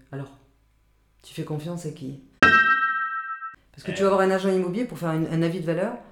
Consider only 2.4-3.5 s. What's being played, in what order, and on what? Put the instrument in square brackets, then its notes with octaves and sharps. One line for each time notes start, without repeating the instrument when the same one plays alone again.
[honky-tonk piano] E6 G6 A#6 E7